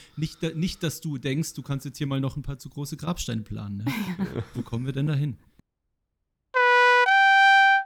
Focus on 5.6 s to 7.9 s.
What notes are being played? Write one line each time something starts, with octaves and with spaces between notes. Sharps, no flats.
B4
G5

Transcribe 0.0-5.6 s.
Nicht, nicht, dass du denkst, du kannst jetzt hier mal noch ein paar zu große Grabsteine planen. Ne? Wo kommen wir denn dahin?